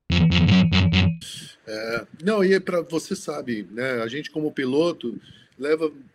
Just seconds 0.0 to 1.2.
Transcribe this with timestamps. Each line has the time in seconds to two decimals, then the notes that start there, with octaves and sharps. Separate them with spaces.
0.11 F2
0.31 F2
0.47 G#2
0.52 F#2
0.72 F#2
0.93 F#2